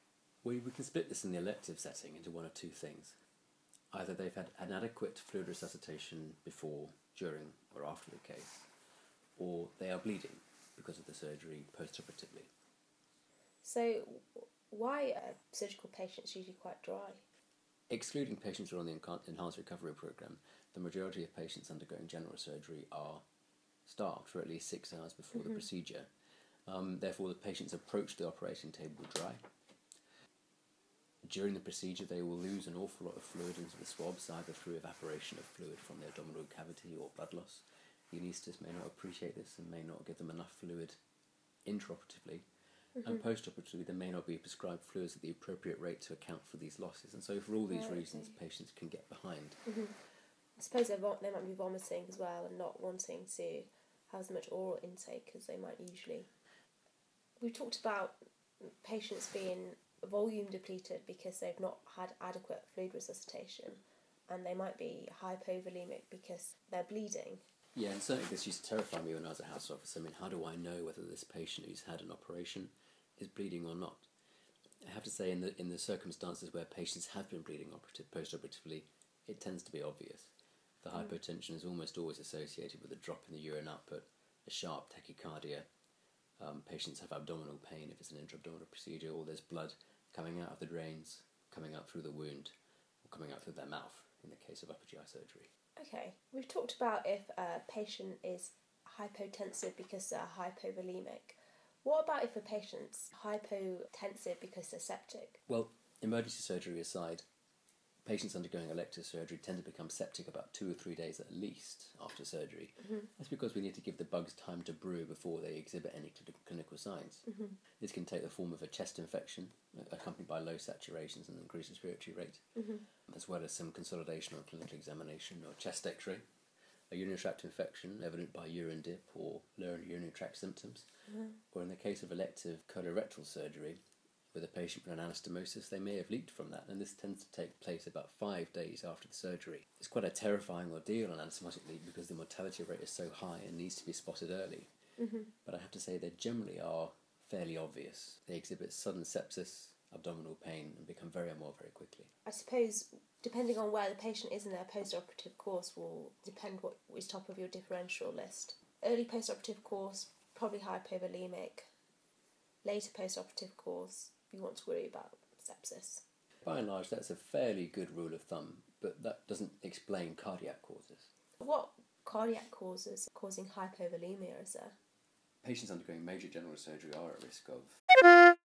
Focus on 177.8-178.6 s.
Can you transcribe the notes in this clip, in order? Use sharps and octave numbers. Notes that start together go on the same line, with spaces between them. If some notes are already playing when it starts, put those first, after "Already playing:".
F#5
C5
F4